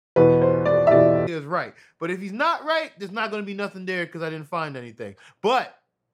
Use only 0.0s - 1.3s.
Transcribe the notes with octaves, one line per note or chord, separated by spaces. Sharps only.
E2 B2 B4
C5
D5
E5
E2 B2 D5